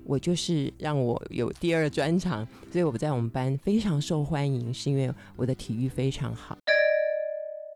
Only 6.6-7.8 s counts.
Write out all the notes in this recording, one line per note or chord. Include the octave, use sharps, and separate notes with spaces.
D5 D#5 G#6 A6 D7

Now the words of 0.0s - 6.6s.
我就是让我有第二专长，所以我在我们班非常受欢迎，是因为我的体育非常好。